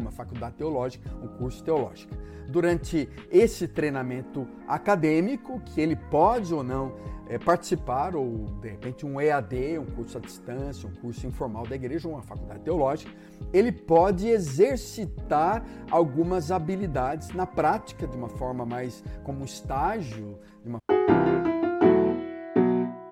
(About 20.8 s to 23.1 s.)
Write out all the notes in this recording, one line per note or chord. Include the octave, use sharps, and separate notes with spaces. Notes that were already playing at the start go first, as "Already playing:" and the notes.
F#4 G#4
C2 C3 E3 G3 F4 G4
F4
E4
F4
E2 B2 F#3 A3 E4 F#4
B2 F#3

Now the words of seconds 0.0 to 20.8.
uma faculdade teológica, um curso teológico. Durante esse treinamento acadêmico, que ele pode ou não é, participar, ou de repente um EAD, um curso à distância, um curso informal da igreja, uma faculdade teológica, ele pode exercitar algumas habilidades na prática, de uma forma mais como estágio, de uma